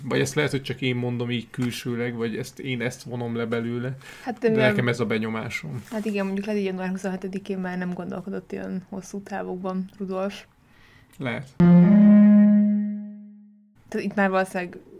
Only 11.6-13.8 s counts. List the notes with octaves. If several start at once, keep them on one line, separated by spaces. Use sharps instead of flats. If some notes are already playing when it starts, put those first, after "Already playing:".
Already playing: F3
G#3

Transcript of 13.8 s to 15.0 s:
Tehát itt már valószínűleg